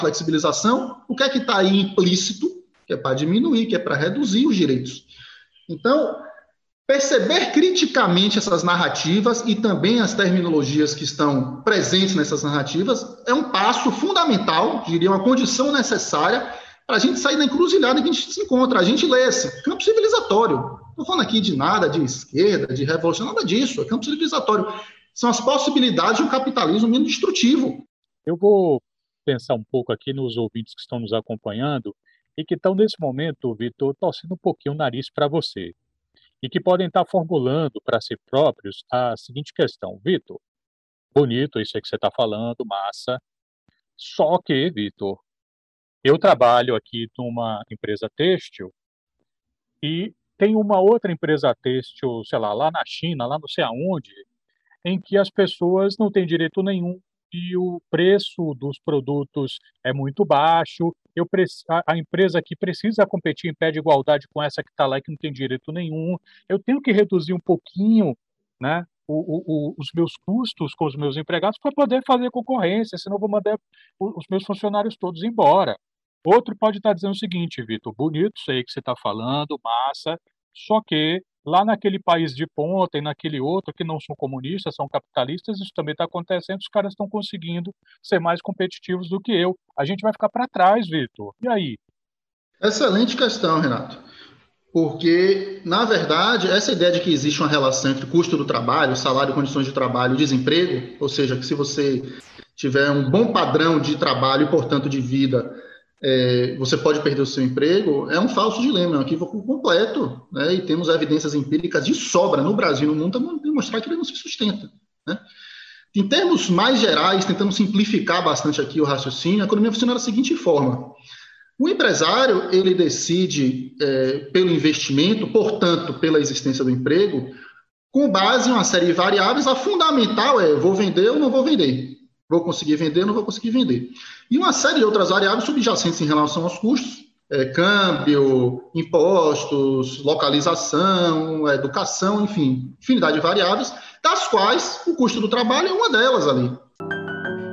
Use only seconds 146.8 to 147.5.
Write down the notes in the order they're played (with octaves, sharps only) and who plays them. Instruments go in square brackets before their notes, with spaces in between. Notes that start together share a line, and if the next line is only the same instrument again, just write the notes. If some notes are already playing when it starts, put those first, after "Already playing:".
Already playing: [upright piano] G2 E3 G3 E6
G6
F#6
A2 F#3 G6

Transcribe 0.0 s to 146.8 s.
flexibilização, o que é que está aí implícito? Que é para diminuir, que é para reduzir os direitos. Então, perceber criticamente essas narrativas e também as terminologias que estão presentes nessas narrativas é um passo fundamental, diria uma condição necessária para a gente sair da encruzilhada que a gente se encontra. A gente lê esse campo civilizatório. Estou falando aqui de nada de esquerda, de revolução, nada disso. É campo civilizatório. São as possibilidades de um capitalismo menos destrutivo. Eu vou pensar um pouco aqui nos ouvintes que estão nos acompanhando e que estão, nesse momento, Vitor, torcendo um pouquinho o nariz para você. E que podem estar formulando para si próprios a seguinte questão: Vitor, bonito isso aí que você está falando, massa. Só que, Vitor, eu trabalho aqui numa empresa têxtil e tem uma outra empresa têxtil, sei lá, lá na China, lá não sei aonde, em que as pessoas não têm direito nenhum e o preço dos produtos é muito baixo. Eu a, empresa que precisa competir em pé de igualdade com essa que está lá e que não tem direito nenhum. Eu tenho que reduzir um pouquinho, né? O, o, os meus custos com os meus empregados para poder fazer concorrência, senão vou mandar os meus funcionários todos embora. Outro pode estar dizendo o seguinte, Vitor, bonito sei que você está falando, massa, só que lá naquele país de ponta e naquele outro que não são comunistas, são capitalistas, isso também está acontecendo, os caras estão conseguindo ser mais competitivos do que eu. A gente vai ficar para trás, Vitor. E aí? Excelente questão, Renato. Porque, na verdade, essa ideia de que existe uma relação entre custo do trabalho, salário, condições de trabalho e desemprego, ou seja, que se você tiver um bom padrão de trabalho e, portanto, de vida, é, você pode perder o seu emprego, é um falso dilema, é um equívoco completo, né, e temos evidências empíricas de sobra no Brasil e no mundo para demonstrar que ele não se sustenta. Né. Em termos mais gerais, tentando simplificar bastante aqui o raciocínio, a economia funciona da seguinte forma. O empresário, ele decide é, pelo investimento, portanto, pela existência do emprego, com base em uma série de variáveis, a fundamental é, vou vender ou não vou vender. Vou conseguir vender não vou conseguir vender. E uma série de outras variáveis subjacentes em relação aos custos, é, câmbio, impostos, localização, educação, enfim, infinidade de variáveis, das quais o custo do trabalho é uma delas ali.